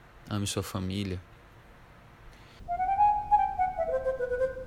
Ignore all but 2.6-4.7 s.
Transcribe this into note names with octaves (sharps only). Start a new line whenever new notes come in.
F5
F#5
G5
G#5
G#5
G5
F#5
E5
B4
C5
C5
B4
B4
C5